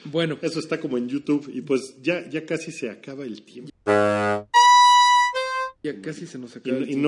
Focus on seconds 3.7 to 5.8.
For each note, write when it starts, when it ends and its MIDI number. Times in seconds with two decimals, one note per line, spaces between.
3.88 4.34 44
4.55 5.26 83
5.35 5.64 72